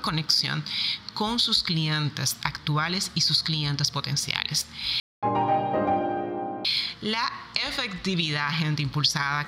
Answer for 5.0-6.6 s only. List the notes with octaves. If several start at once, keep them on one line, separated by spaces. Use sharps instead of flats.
A#2 G3 D4 G#5 C6
G5 A#5
D#5 G5
G#2 G3 D4 F4 C5 D#5
D#5 G5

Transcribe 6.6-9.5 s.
La efectividad, gente impulsada